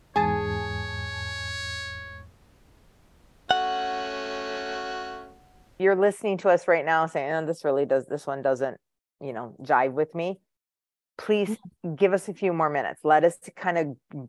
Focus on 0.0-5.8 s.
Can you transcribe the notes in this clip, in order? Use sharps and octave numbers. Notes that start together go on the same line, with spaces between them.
E2 G#2 G#4 C#5 G#5 A5
A3 C#4 F#4 F#5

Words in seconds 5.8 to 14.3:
you're listening to us right now saying, oh, this really does, this one doesn't, you know, jive with me, please mm-hmm. give us a few more minutes. Let us to kind of